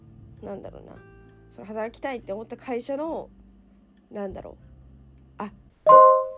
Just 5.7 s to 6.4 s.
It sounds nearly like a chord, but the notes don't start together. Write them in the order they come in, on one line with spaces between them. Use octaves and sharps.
D#5 C6 C5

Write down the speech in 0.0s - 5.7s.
あなんだろうなその働きたいって思った会社のなんだろうあ